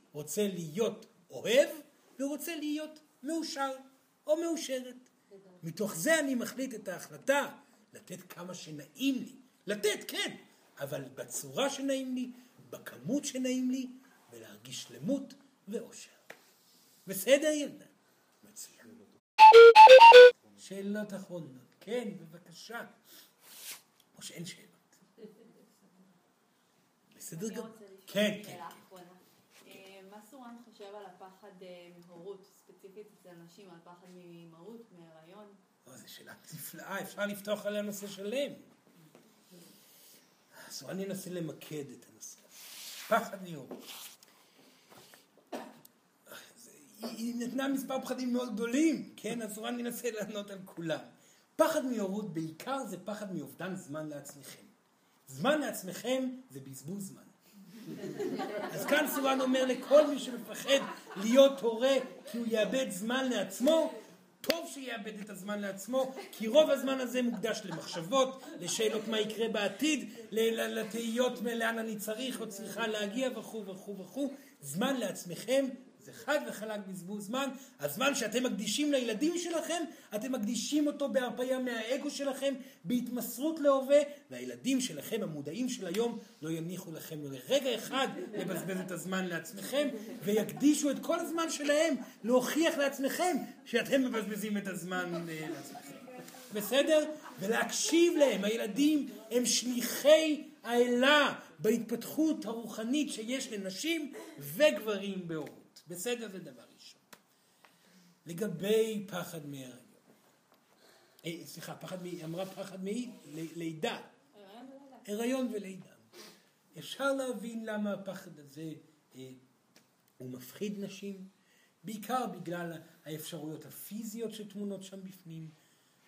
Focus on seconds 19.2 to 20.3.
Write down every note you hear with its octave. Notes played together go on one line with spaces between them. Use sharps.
A5
A#4
A5
C5
A#5
B4